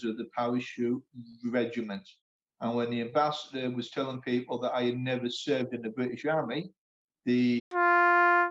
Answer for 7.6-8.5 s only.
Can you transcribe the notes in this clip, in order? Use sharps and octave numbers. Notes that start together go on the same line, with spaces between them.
F4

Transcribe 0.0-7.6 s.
of the parachute regiment. And when the ambassador was telling people that I had never served in the British Army, the